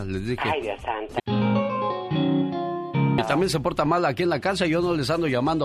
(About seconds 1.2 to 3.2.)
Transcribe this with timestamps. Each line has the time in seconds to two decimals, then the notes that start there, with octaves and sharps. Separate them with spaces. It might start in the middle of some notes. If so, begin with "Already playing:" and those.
1.27 A#2 G#3 C4 G#4
1.42 A#4
1.55 C#5
1.70 C5
1.82 G#4
1.90 F#4
2.11 D#3 F#3 C#4 F#4
2.52 F4
2.94 C#3 F3 G#3 A#4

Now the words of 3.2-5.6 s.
y también se porta mal aquí en la casa y yo no les ando llamando